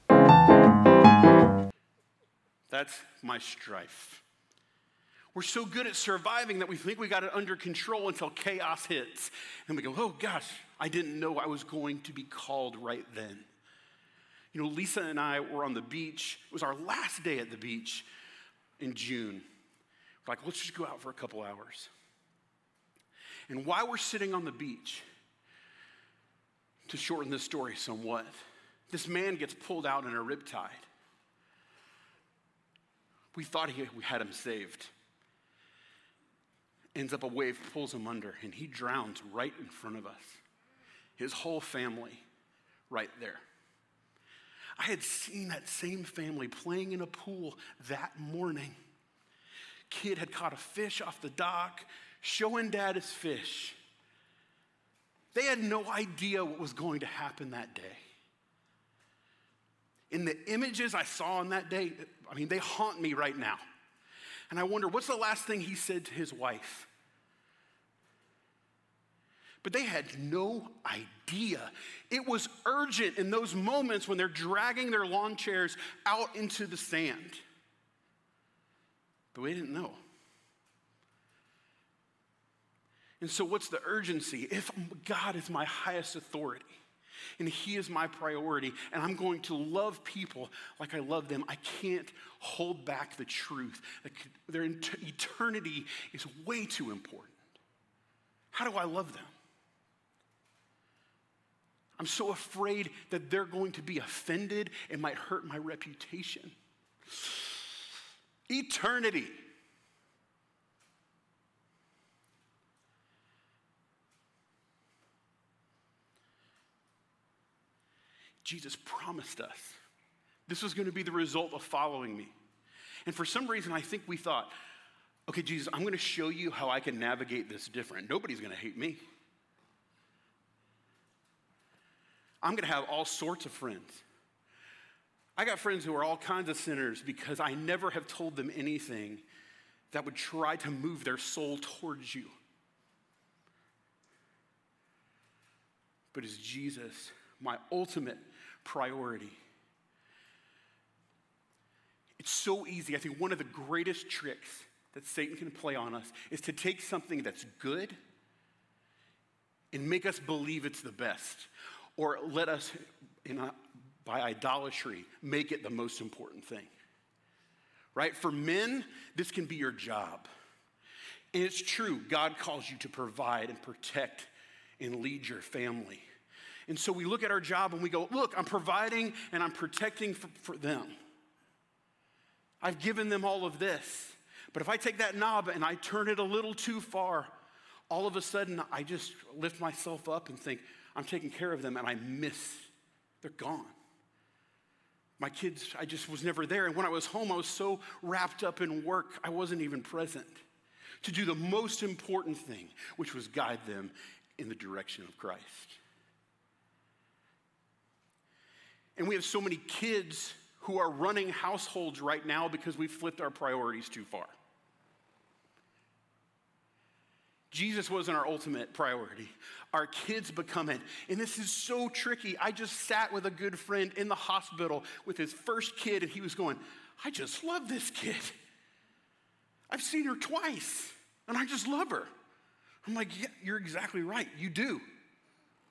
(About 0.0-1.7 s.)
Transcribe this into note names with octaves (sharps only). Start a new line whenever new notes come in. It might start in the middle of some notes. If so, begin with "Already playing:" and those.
C#3 E3 G#3 C4
E2 A5
C#3 E3 G#3 C4
G#2
E3 G3 C4
G#2 G#5
E3 G3 C4
G2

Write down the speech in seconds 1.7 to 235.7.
That's my strife. We're so good at surviving that we think we got it under control until chaos hits. And we go, oh gosh, I didn't know I was going to be called right then. You know, Lisa and I were on the beach. It was our last day at the beach in June. We're like, let's just go out for a couple hours. And while we're sitting on the beach, to shorten this story somewhat, this man gets pulled out in a riptide. We thought he, we had him saved. Ends up a wave pulls him under, and he drowns right in front of us. His whole family right there. I had seen that same family playing in a pool that morning. Kid had caught a fish off the dock, showing dad his fish. They had no idea what was going to happen that day. In the images I saw on that day, I mean, they haunt me right now. And I wonder, what's the last thing he said to his wife? But they had no idea. It was urgent in those moments when they're dragging their lawn chairs out into the sand. But we didn't know. And so, what's the urgency? If God is my highest authority and He is my priority, and I'm going to love people like I love them, I can't hold back the truth. Their eternity is way too important. How do I love them? I'm so afraid that they're going to be offended. It might hurt my reputation. Eternity. Jesus promised us this was going to be the result of following me. And for some reason, I think we thought, okay, Jesus, I'm going to show you how I can navigate this different. Nobody's going to hate me. I'm going to have all sorts of friends. I got friends who are all kinds of sinners because I never have told them anything that would try to move their soul towards you. But is Jesus my ultimate priority. It's so easy. I think one of the greatest tricks that Satan can play on us is to take something that's good and make us believe it's the best, or let us, a, by idolatry, make it the most important thing. Right? For men, this can be your job. And it's true, God calls you to provide and protect and lead your family. And so we look at our job and we go, look, I'm providing and I'm protecting for, for them. I've given them all of this. But if I take that knob and I turn it a little too far, all of a sudden I just lift myself up and think, I'm taking care of them and I miss, they're gone. My kids, I just was never there. And when I was home, I was so wrapped up in work, I wasn't even present to do the most important thing, which was guide them in the direction of Christ. And we have so many kids who are running households right now because we've flipped our priorities too far. Jesus wasn't our ultimate priority. Our kids become it. And this is so tricky. I just sat with a good friend in the hospital with his first kid, and he was going, I just love this kid. I've seen her twice, and I just love her. I'm like, yeah, you're exactly right. You do.